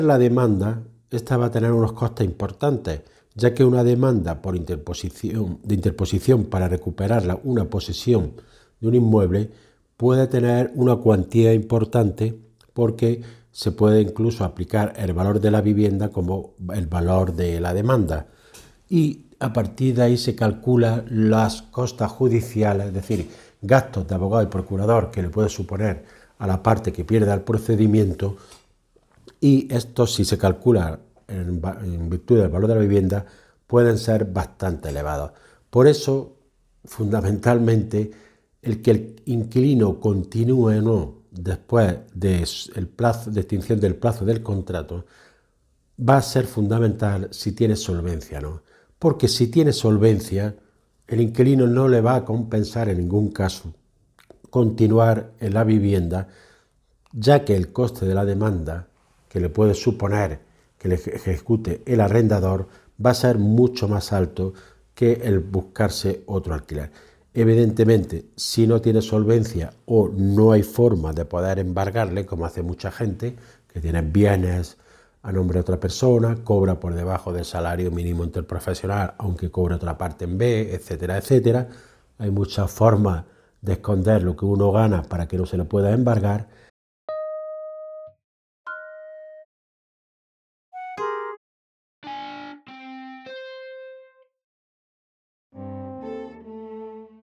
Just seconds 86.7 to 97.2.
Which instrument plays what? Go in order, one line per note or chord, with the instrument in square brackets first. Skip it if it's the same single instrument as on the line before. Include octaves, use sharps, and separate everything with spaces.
[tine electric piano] D#5
[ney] D#5 [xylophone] C6 F6 F#6
[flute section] F#5
[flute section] G4 A#4 C6 [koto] G#4
[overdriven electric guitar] D4 G#5
C4
C5
[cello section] G2 [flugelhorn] C4
[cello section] D#2 A4
[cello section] A3 [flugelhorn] A4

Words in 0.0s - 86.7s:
la demanda, esta va a tener unos costes importantes, ya que una demanda por interposición, de interposición para recuperar una posesión de un inmueble puede tener una cuantía importante porque se puede incluso aplicar el valor de la vivienda como el valor de la demanda. Y a partir de ahí se calcula las costas judiciales, es decir, gastos de abogado y procurador que le puede suponer a la parte que pierda el procedimiento y esto si se calcula en, en virtud del valor de la vivienda pueden ser bastante elevados. Por eso, fundamentalmente, el que el inquilino continúe o no después del plazo, de extinción del plazo del contrato va a ser fundamental si tiene solvencia, ¿no? Porque si tiene solvencia, el inquilino no le va a compensar en ningún caso continuar en la vivienda, ya que el coste de la demanda que le puede suponer que le ejecute el arrendador va a ser mucho más alto que el buscarse otro alquiler. Evidentemente, si no tiene solvencia o no hay forma de poder embargarle, como hace mucha gente, que tiene bienes a nombre de otra persona, cobra por debajo del salario mínimo interprofesional, aunque cobra otra parte en B, etcétera, etcétera. Hay muchas formas de esconder lo que uno gana para que no se le pueda embargar.